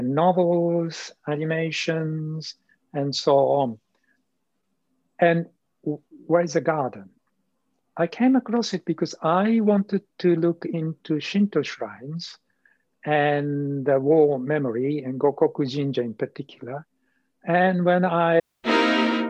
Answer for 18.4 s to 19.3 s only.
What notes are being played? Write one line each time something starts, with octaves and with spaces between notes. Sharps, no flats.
A#3 C4 D#4 E4 G4 A#4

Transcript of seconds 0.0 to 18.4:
novels, animations, and so on. And where is the garden? I came across it because I wanted to look into Shinto shrines and the war memory and Gokoku Jinja in particular. And when I,